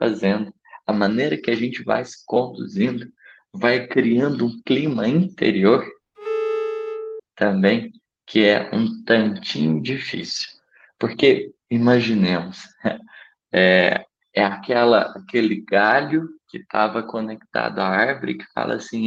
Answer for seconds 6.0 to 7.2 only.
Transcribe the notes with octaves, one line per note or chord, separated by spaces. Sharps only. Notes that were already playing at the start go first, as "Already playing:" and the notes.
G#4 A4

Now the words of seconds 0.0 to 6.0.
fazendo, a maneira que a gente vai se conduzindo, vai criando um clima interior